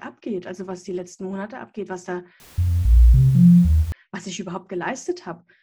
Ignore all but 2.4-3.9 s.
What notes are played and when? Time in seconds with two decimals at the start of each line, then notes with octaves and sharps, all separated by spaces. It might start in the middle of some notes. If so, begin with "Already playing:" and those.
2.58 F2
2.85 A#1
3.14 C3
3.35 F3
3.65 D#2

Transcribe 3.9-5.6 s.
was ich überhaupt geleistet habe.